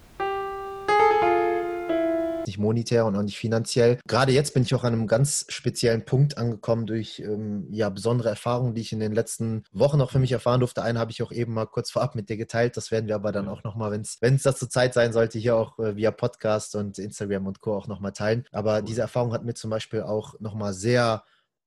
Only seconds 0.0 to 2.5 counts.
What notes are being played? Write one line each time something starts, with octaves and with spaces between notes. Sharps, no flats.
G4
G#4
A4
G#4
F4
E4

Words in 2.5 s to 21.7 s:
nicht monetär und auch nicht finanziell. Gerade jetzt bin ich auch an einem ganz speziellen Punkt angekommen durch ähm, ja besondere Erfahrungen, die ich in den letzten Wochen auch für mich erfahren durfte. Einen habe ich auch eben mal kurz vorab mit dir geteilt. Das werden wir aber dann auch nochmal, wenn es wenn es dazu Zeit sein sollte, hier auch äh, via Podcast und Instagram und Co. auch nochmal teilen. Aber diese Erfahrung hat mir zum Beispiel auch nochmal sehr